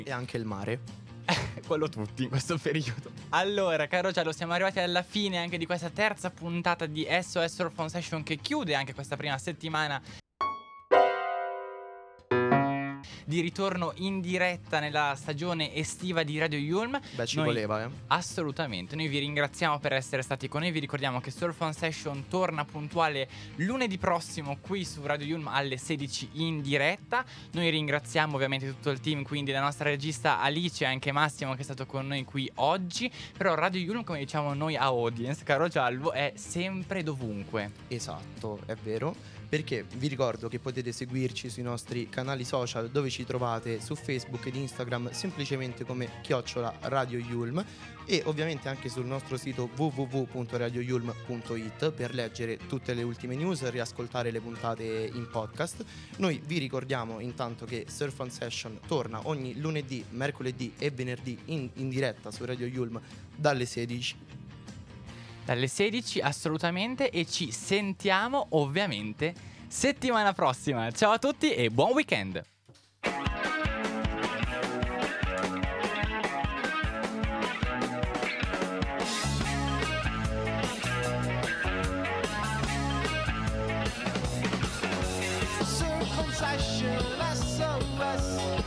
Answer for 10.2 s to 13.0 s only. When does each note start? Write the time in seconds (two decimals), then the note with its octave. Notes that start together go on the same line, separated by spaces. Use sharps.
10.41 C#6
10.91 G4 B4 C5 D#5 F5 F#5
12.31 B2
12.52 C#3